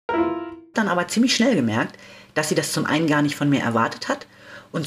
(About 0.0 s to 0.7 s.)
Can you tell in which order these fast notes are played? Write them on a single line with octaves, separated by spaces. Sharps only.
A#4 E4 F4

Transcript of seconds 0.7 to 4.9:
dann aber ziemlich schnell gemerkt, dass sie das zum einen gar nicht von mir erwartet hat und